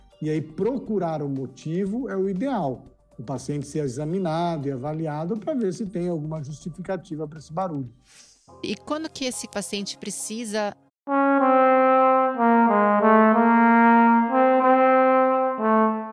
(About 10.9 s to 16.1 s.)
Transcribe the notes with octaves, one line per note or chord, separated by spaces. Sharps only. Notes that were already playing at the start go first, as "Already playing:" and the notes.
C#4
C4
A#3
G#3
A3
A#3
C4
C4
A3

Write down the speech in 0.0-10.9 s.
E aí, procurar o motivo é o ideal. O paciente ser examinado e avaliado para ver se tem alguma justificativa para esse barulho. E quando que esse paciente precisa